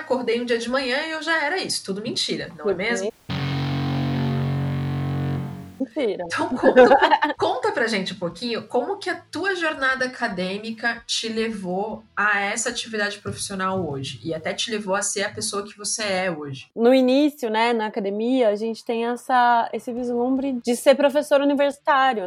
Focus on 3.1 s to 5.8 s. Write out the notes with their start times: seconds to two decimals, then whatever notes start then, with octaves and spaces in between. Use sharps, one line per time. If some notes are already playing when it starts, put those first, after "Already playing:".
3.30 F#2 C#3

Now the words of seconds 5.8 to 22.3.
Mentira. Então conta, conta pra gente um pouquinho como que a tua jornada acadêmica te levou a essa atividade profissional hoje e até te levou a ser a pessoa que você é hoje. No início, né, na academia, a gente tem essa, esse vislumbre de ser professor universitário,